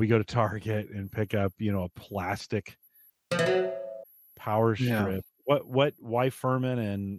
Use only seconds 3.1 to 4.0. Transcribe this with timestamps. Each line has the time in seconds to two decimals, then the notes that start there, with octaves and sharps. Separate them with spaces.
3.31 F3
3.39 E3
3.46 F#3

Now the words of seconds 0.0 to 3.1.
we go to target and pick up you know a plastic